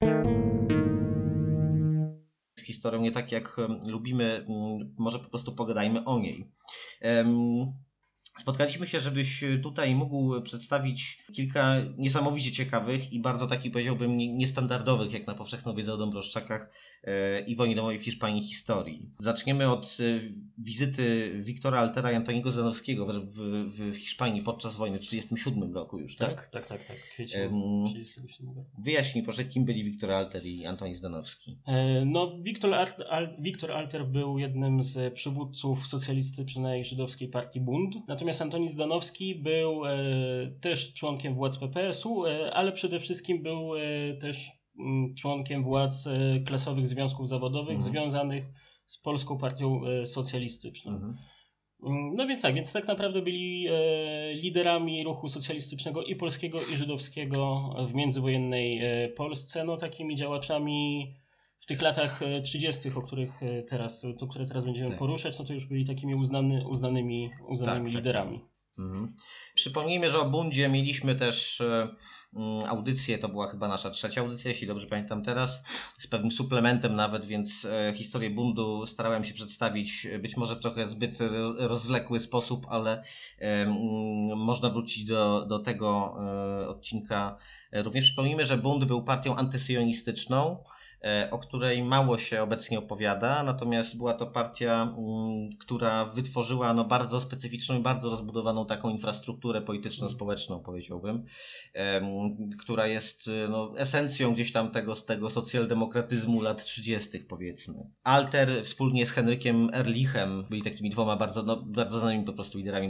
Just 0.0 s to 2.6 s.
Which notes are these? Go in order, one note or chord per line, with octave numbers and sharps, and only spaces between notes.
D#3 A3
G1 A2 A#3
D#3